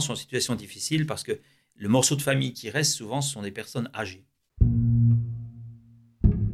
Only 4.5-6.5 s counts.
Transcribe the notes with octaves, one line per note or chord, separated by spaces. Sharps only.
A#2
G#2